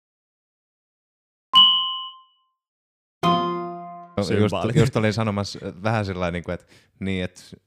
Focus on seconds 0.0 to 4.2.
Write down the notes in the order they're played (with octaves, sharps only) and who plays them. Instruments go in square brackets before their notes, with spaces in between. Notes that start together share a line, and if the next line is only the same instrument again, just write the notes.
[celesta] C6 F#7 G7
[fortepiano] F3 [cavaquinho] F4 C6 D#6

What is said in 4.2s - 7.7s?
just, just olin sanomassa vähän sillä niin kuin, että, niin, että